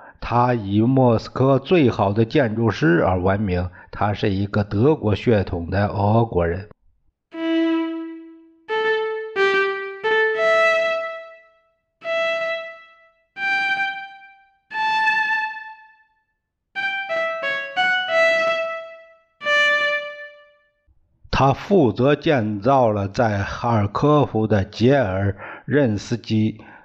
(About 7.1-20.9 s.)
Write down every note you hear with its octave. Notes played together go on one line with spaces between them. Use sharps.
E4
A4
G4
A4
E5
E5
G5
A5
G5
E5
C#5
F#5
E5
D5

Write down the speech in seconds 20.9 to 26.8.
他负责建造了在哈尔科夫的杰尔任斯基